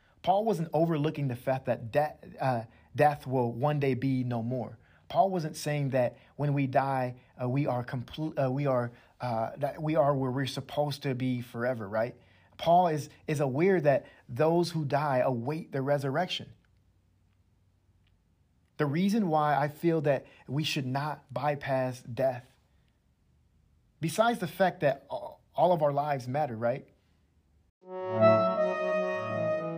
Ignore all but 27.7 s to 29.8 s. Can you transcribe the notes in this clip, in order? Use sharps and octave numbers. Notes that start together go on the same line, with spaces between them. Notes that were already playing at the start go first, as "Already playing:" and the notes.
F#3
A2
F#3 E5
F#3
F#3 D#5
F#3
F#3
A2
E3
E3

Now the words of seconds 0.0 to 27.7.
Paul wasn't overlooking the fact that de- uh, death will one day be no more. Paul wasn't saying that when we die, uh, we are complete, uh, we are uh, that we are where we're supposed to be forever, right? Paul is, is aware that those who die await the resurrection. The reason why I feel that we should not bypass death, besides the fact that all of our lives matter, right?